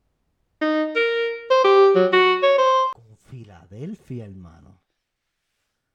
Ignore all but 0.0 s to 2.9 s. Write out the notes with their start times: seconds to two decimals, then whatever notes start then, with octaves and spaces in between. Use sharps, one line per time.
0.61 D#4
0.96 A#4
1.50 C5
1.64 G4
1.95 F#3
2.13 F#4
2.43 C#5
2.58 C5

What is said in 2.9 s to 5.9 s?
con Filadelfia, hermano